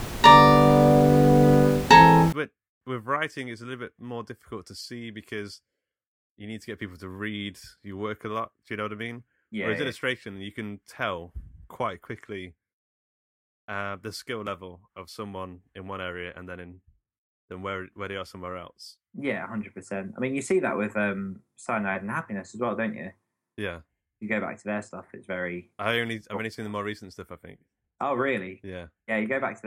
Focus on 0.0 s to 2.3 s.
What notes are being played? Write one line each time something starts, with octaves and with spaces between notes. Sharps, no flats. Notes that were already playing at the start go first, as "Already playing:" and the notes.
D3 G3 B3 D5 A#5
E3 G#3 C4 A4 G#5 A#5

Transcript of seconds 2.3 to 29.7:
with with writing, it's a little bit more difficult to see because you need to get people to read your work a lot. Do you know what I mean? Yeah. Whereas yeah. illustration, you can tell quite quickly uh, the skill level of someone in one area and then in then where where they are somewhere else. Yeah, hundred percent. I mean, you see that with um, Cyanide and Happiness as well, don't you? Yeah, You go back to their stuff; it's very. I only I've only seen the more recent stuff. I think. Oh, really? Yeah, Yeah, you go back to